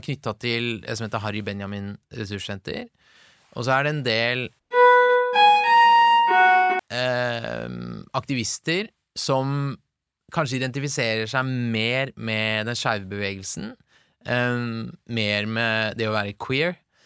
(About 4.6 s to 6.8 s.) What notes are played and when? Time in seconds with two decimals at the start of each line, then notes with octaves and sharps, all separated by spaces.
4.73 B4
5.34 G#5
5.66 A#5
6.29 F#4